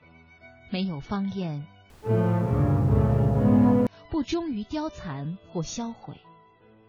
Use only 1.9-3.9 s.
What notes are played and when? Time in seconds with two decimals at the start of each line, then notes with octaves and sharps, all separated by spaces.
2.06 A2 F3 A3
2.45 D2 G2 A#2 C#3
2.85 G1 C#2 A#2 C#3 A3
3.32 G#1 G#2 C#3 G#3 B3